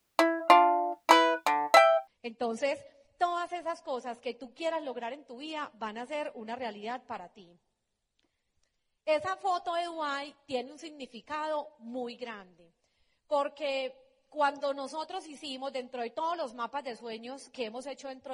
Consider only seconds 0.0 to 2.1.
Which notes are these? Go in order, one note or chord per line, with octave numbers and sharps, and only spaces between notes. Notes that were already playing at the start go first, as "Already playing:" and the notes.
E4
D4 F4
E4 B4
D3
E5 G5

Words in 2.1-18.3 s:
Entonces, todas esas cosas que tú quieras lograr en tu vida van a ser una realidad para ti. Esa foto de Dubái tiene un significado muy grande, porque cuando nosotros hicimos dentro de todos los mapas de sueños que hemos hecho dentro